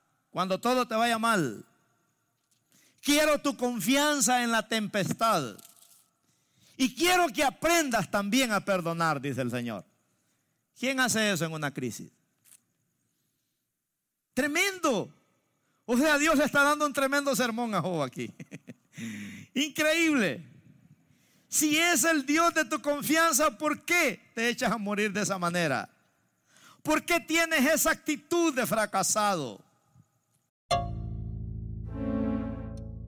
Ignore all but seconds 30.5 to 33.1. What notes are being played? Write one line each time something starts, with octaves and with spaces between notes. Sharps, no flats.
E1 A1 C#5 D5 F5
A3 C4 C#4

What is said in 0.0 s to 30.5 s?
cuando todo te vaya mal. Quiero tu confianza en la tempestad. Y quiero que aprendas también a perdonar, dice el Señor. ¿Quién hace eso en una crisis? Tremendo. O sea, Dios está dando un tremendo sermón a Job aquí. Increíble. Si es el Dios de tu confianza, ¿por qué te echas a morir de esa manera? ¿Por qué tienes esa actitud de fracasado?